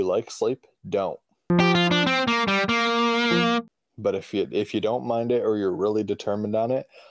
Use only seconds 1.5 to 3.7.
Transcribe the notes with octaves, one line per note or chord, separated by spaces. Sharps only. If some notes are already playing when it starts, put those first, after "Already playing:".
Already playing: F3
G4
F4
D4
C4
A#3
G3
A#3
F3